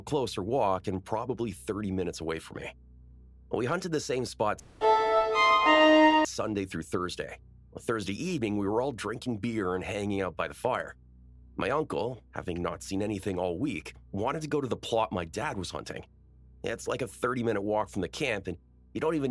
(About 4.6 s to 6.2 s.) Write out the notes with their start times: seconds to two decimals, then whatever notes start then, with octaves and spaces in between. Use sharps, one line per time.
4.82 A4 E5
5.33 C6 D#6
5.65 D#4 A#5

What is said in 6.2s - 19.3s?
Sunday through Thursday. Well, Thursday evening, we were all drinking beer and hanging out by the fire. My uncle, having not seen anything all week, wanted to go to the plot my dad was hunting. It's like a 30 minute walk from the camp, and you don't even